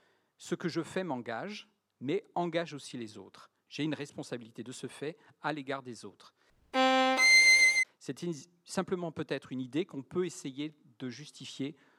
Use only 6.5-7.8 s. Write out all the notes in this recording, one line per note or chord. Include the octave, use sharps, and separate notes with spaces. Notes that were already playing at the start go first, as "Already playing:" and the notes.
C4
C7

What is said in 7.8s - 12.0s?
C'est simplement peut-être une idée qu'on peut essayer de justifier